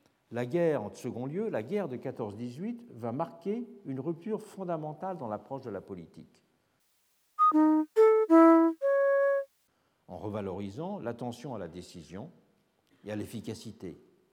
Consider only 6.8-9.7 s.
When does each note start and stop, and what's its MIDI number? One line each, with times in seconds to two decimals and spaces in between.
7.39 7.52 87
7.53 7.80 63
7.97 8.23 69
8.29 8.68 64
8.82 9.39 73